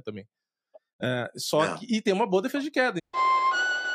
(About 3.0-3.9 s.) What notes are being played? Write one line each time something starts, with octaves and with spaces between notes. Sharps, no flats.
C6
F#6